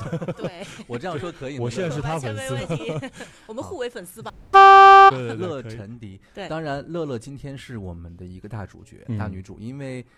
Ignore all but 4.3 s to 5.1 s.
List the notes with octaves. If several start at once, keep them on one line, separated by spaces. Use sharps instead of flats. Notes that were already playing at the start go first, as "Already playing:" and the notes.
G4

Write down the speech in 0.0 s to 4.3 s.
对， 我这样说可以吗？我现在是他完全粉丝。没问题，我们互为粉丝吧。